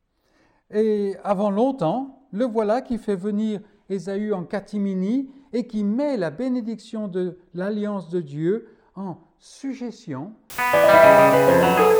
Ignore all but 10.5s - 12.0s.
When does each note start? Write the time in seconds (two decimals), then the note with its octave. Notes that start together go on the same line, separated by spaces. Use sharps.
10.58 B3
10.73 E3 D5
10.84 D#5
10.89 G3
10.94 E5
11.03 C#3 D#5
11.18 C#3 D#5
11.33 C#3 B4
11.48 F2 C5
11.63 F#3 B4
11.77 G#4 A4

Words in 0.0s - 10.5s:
Et avant longtemps, le voilà qui fait venir Ésaü en catimini et qui met la bénédiction de l'alliance de Dieu en suggestion,